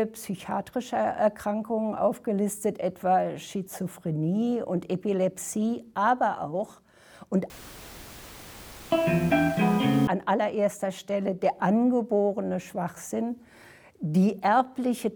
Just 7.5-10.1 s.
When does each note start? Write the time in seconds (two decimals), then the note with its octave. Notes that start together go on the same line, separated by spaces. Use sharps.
8.92 E4
9.07 E2 F3
9.31 E2 D4 E5 G5
9.57 F3 G#3 B3
9.80 C#3 A3 B3 C4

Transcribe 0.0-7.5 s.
psychiatrischer Erkrankungen aufgelistet, etwa Schizophrenie und Epilepsie, aber auch und